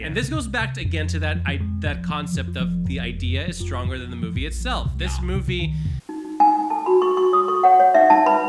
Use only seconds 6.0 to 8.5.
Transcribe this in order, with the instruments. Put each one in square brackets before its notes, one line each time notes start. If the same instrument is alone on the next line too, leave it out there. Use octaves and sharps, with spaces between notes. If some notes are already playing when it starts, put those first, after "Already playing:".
[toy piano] D#4
D#4
D#4 G#5
D#4
A4 A5
F#4 B5
A4 C#6
F#4 C#6
C#5 D#6
A4 C#6
C#5 F#5
C#5
D#4 E5
D#4 A5
B4 B5